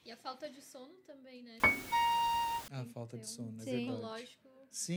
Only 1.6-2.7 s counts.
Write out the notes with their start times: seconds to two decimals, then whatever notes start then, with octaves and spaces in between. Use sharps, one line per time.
1.64 C#7
1.92 A#5